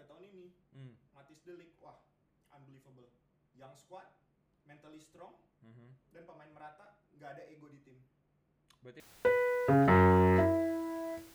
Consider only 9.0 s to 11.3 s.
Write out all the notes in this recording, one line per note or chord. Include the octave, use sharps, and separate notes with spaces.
B4
C#3
F#2
E4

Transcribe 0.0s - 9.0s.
tahun ini, Hmm. Matis Delik. Wah, unbelievable. Young squad, mentally strong, Mhm. dan pemain merata, nggak ada ego di tim. Berarti